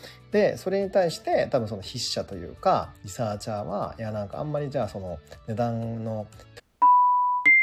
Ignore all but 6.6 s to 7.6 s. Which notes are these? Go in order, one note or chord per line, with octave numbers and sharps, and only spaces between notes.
B5
C7